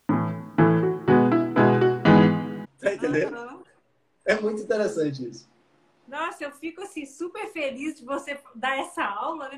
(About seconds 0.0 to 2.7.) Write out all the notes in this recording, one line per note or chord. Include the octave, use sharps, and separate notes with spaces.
A2 E3 A3
A2 E3 A3 E4
F#4
B2 G#3 B3 F#4
E4
B2 G#3 B3 E4
F#4
G#2 E3 G#3 B3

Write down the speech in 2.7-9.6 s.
Tá entendendo? Uhum. É muito interessante isso. Nossa, eu fico assim super feliz de você dar essa aula, né?